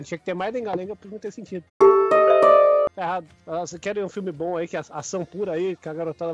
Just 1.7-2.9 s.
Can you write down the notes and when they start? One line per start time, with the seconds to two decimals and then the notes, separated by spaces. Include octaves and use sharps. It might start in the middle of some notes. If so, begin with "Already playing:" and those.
1.80 G4 A4
2.11 D#5
2.28 C5 E5
2.42 D5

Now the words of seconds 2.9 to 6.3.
Tá errado. Ah, Você quer um filme bom aí, que é ação pura aí, que a garotada